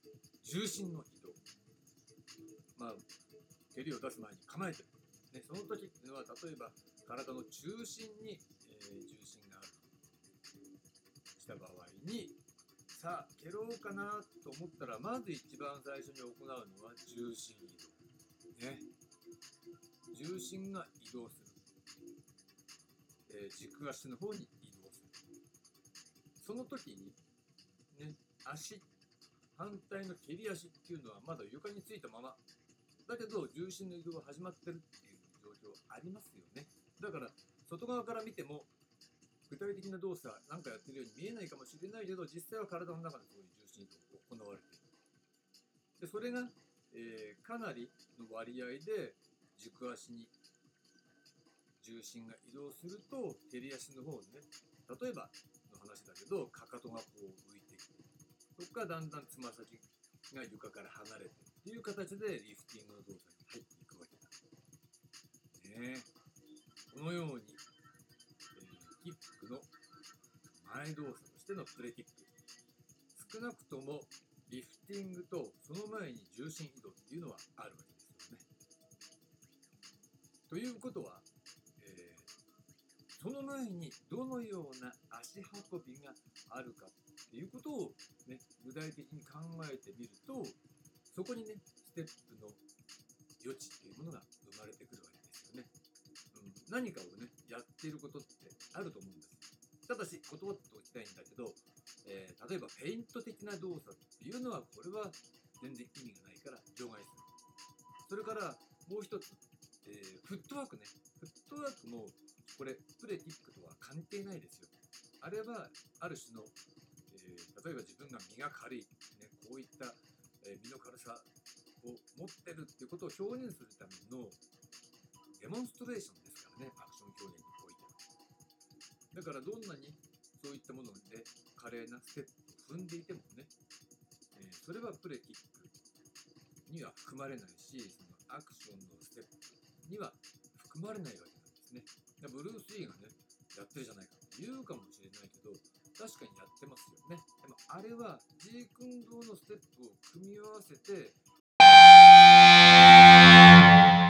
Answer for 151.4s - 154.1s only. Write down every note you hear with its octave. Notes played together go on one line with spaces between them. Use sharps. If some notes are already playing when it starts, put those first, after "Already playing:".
F3 G5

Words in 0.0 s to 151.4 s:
重心の移動。まあ蹴りを出す前に構えてる、ね、その時っていうのは例えば体の中心に、えー、重心がある。とした場合にさあ蹴ろうかなと思ったらまず一番最初に行うのは重心移動。ね。重心が移動する、えー、軸足の方に移動する。その時にね足反対の蹴り足っていうのはまだ床についたまま。だけど重心の移動が始まってるっていう状況ありますよね。だから外側から見ても具体的な動作なんかやってるように見えないかもしれないけど実際は体の中でそういう重心移動が行われている。でそれが、えー、かなりの割合で軸足に重心が移動すると蹴り足の方にね例えばの話だけどかかとがこう浮いてきてそこからだんだんつま先が床から離れてっていう形でリフティングの動作に入っていくわけだ。ね。このようにキックの前動作としてのプレキック少なくともリフティングとその前に重心移動っていうのはあるわけですよね。ということは、えー、その前にどのような足運びがあるかっていうことを、ね、具体的に考えてみるとそこにねステップの余地っていうものが生まれてくるわけですよね、何かをねやっていることってあると思うんです。ただし断っておきたいんだけど、えー例えばペイント的な動作っていうのはこれは全然意味がないから除外する。それからもう一つ、えーフットワークね。フットワークもこれプレティックとは関係ないですよ。あれはある種の、えー例えば自分が身が軽い、ね、こういった、え身の軽さを持ってるっていうことを表現するためのデモンストレーションからねアクション表現においては。だからどんなにそういったもので華麗なステップを踏んでいてもね、えーそれはプレティックには含まれないしそのアクションのステップには含まれないわけなんですね。だブルース・リーがねやってるじゃないかって言うかもしれないけど確かにやってますよね。でもあれはジークンドーのステップを組み合わせて、